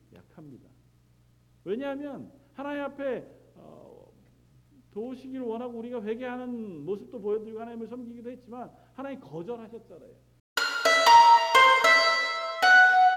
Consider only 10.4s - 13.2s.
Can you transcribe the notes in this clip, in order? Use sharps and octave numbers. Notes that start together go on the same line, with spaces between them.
F6
E5
A#5
C5
E5
F#5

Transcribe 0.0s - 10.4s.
약합니다. 왜냐하면 하나님 앞에 어, 도우시기를 원하고 우리가 회개하는 모습도 보여드리고 하나님을 섬기기도 했지만 하나님 거절하셨잖아요.